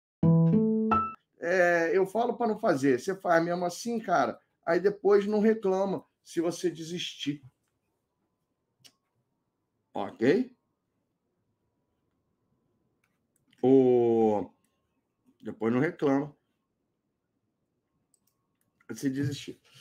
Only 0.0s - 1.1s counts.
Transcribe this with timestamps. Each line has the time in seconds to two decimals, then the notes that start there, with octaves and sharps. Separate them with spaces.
0.23 E3
0.52 A3
0.91 E6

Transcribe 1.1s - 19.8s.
é, eu falo para não fazer. Você faz mesmo assim, cara. Aí depois não reclama se você desistir. Ok? O... Depois não reclama se desistir.